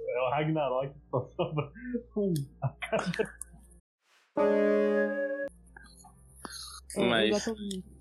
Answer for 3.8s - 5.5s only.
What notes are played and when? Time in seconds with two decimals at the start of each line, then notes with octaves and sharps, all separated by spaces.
4.37 G#3 D4 C#5